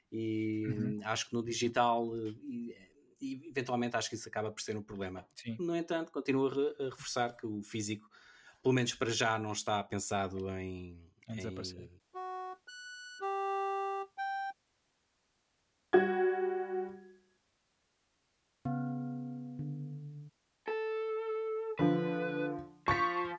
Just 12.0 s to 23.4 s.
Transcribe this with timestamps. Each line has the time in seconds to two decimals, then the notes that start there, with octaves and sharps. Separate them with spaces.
12.14 F#4
12.68 F#6
13.21 G4
14.18 G5
15.93 G3 F#4 G#6
18.65 C#3 B3 F5 F#5
19.59 D3
20.68 A4
21.79 D3 F3 B4
22.88 F3 C#6 A6 B6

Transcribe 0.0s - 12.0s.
e uhum. acho que no digital. E, e eventualmente acho que isso acaba por ser um problema. Sim. No entanto, continuo a, reforçar que o físico pelo menos para já, não está pensado em, em desaparecer.